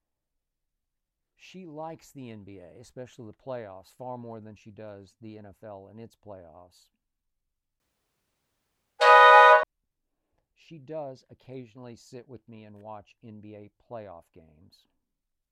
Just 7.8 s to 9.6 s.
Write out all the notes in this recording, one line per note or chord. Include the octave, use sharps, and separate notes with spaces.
B4 C#5 D#5 G#5